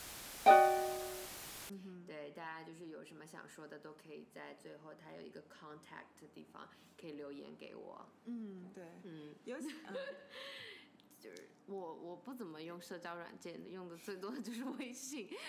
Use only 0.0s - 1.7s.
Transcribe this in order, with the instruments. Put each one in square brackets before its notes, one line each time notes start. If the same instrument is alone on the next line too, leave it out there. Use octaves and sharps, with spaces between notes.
[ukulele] F#4 D5 D#5 G5